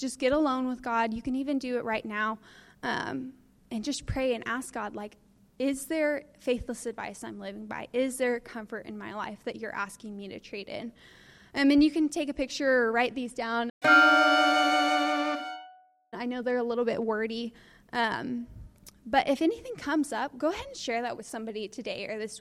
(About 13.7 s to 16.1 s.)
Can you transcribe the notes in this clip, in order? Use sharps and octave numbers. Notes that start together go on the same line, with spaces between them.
D4 D#4 F#5 F6 G6